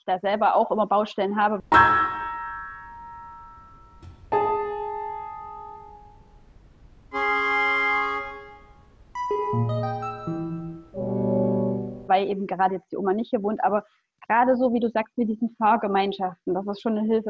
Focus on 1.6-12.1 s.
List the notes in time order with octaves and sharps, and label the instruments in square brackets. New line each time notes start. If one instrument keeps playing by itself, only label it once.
[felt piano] A#5 C#6 E6 G6 G#6
[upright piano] G#4 A5
[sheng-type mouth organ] C#4 G#4 [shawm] C6
[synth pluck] B5
G#4
A#2
D#5
G5
E6
E3
[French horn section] D2 B2 G3 C#5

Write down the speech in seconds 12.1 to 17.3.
weil eben gerade jetzt die Oma nicht hier wohnt, aber gerade so, wie du sagst, mit diesen Fahrgemeinschaften, das ist schon eine Hilfe